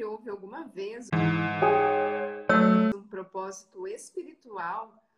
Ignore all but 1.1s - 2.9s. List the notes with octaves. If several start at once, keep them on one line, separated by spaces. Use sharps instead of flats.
G#2 E3
G#4 C#5 G5
F#3 A3 C#5 E6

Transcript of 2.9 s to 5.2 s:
um propósito espiritual